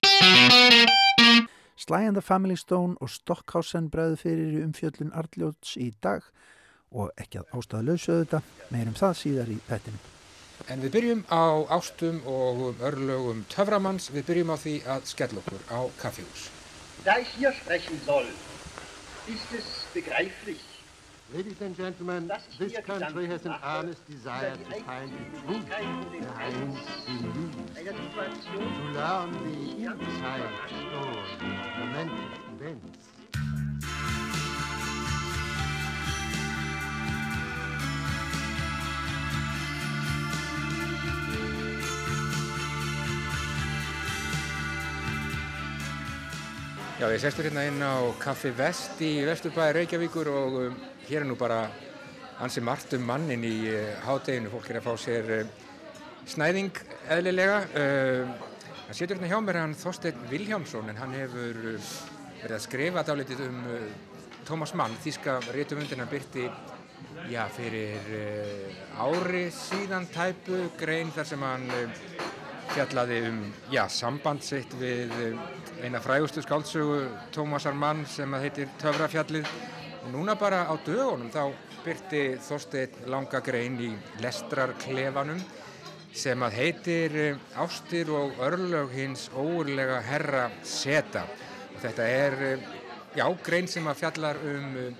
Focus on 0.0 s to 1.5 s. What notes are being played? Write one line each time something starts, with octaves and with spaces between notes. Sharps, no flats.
G4
F#3
B2
B3
A#3
G5
A#3